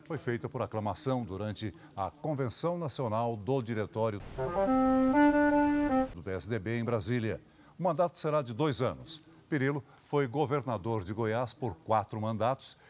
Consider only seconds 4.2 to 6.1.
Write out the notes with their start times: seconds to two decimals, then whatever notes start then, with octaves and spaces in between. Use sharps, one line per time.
4.38 C3
4.47 F3
4.56 G3
4.67 C4
5.14 D4
5.32 D4
5.52 D4
5.90 C4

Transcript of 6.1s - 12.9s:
do PSDB em Brasília. O mandato será de dois anos. Perillo foi governador de Goiás por quatro mandatos